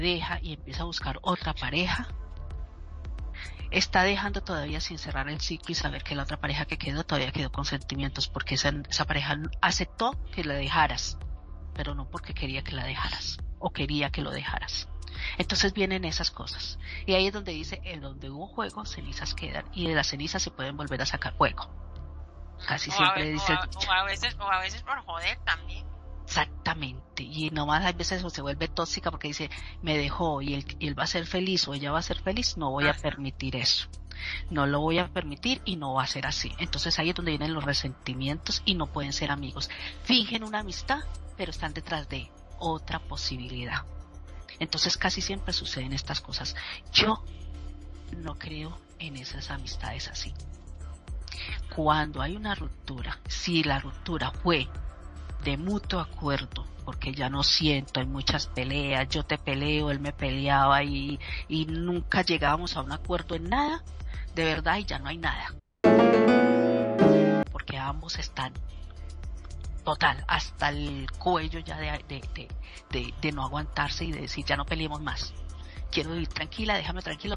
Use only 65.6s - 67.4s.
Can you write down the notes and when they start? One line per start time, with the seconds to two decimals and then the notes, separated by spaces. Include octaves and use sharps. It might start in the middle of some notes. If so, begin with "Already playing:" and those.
65.84 A#2 F3 G#3 A3 C#4 E4
65.99 A#3
66.13 A3
66.28 B3
66.99 D#3 G#3 C#4 E4 G4